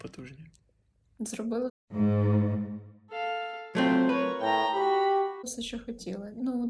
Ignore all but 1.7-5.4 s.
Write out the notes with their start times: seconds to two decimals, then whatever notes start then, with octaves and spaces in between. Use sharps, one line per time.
1.92 G#2
3.10 A4 F5
3.75 F#3 A3 C4 F4 C5
4.09 A#4 B4 C#5
4.41 A2 G5 A#5
4.74 F#4 G4 B5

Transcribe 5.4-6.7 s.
все, що хотіли. Ну